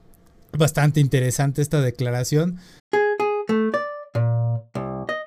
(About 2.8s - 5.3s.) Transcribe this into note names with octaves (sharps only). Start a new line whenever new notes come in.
G#4
G#4
A3
D5
A#2
C2
D#5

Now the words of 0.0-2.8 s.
Bastante interesante esta declaración,